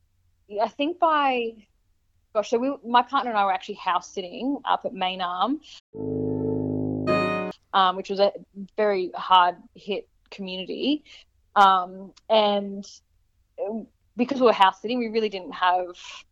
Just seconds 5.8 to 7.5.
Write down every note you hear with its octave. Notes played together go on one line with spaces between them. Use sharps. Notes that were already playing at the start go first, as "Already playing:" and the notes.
G#1 A4
F#3 G#3 D4 D#5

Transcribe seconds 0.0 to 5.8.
I think by gosh, so we, my partner and I were actually house sitting up at Main Arm,